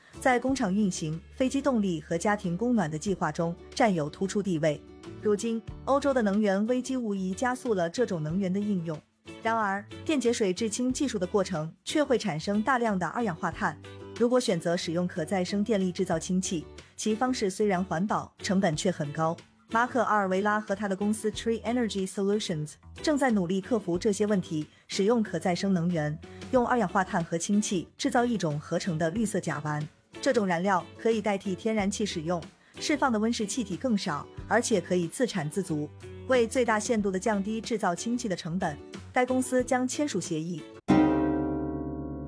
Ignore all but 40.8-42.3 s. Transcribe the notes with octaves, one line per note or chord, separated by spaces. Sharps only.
D2 C#3 C4 D#4 G4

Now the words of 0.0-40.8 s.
在工厂运行、飞机动力和家庭供暖的计划中占有突出地位。如今，欧洲的能源危机无疑加速了这种能源的应用。然而，电解水制氢技术的过程却会产生大量的二氧化碳。如果选择使用可再生电力制造氢气，其方式虽然环保，成本却很高。马可·阿尔维拉和他的公司 Tree Energy Solutions 正在努力克服这些问题，使用可再生能源，用二氧化碳和氢气制造一种合成的绿色甲烷。这种燃料可以代替天然气使用，释放的温室气体更少，而且可以自产自足。为最大限度地降低制造氢气的成本，该公司将签署协议，